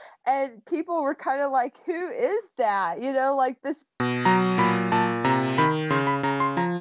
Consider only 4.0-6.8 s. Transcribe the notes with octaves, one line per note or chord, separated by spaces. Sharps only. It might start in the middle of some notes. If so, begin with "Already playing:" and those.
Already playing: B2
F#3 A#5
A#2 B5
A#2 A5
C3 A#5
D#3 B5
C#3 C6
B5
C#3 A#5
C6
F3 A#5